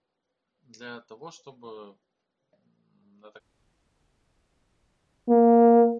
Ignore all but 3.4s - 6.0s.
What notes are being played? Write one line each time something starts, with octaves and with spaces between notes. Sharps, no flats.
A#3